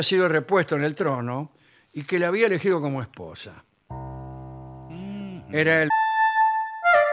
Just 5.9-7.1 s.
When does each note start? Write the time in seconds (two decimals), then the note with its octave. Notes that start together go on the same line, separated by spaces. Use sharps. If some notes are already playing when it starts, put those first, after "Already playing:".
Already playing: A5
6.84 F5
6.94 D5